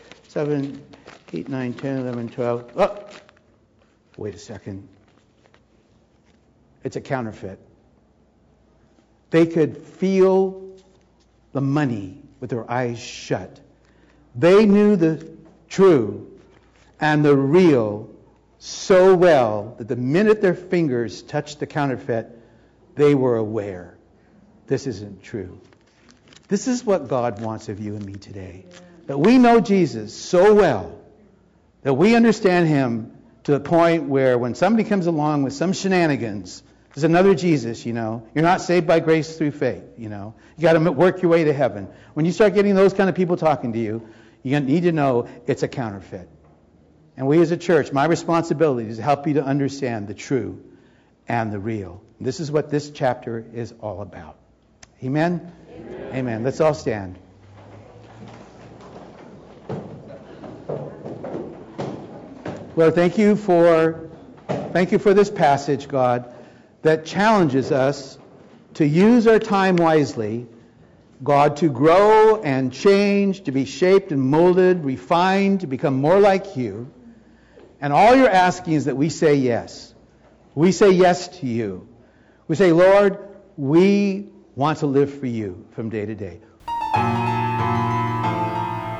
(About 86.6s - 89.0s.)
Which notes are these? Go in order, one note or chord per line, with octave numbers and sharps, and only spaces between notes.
A#5
A5
A#2 F#3 G#5
A#5
A5
A#2 F#3 B5
B5
B5
B5
A2 F3 A5
A#5